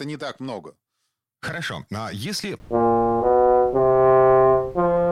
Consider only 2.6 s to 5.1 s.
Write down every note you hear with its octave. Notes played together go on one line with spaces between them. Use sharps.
A#2
B2
C3
F3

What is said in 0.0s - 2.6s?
не так много. Хорошо. А если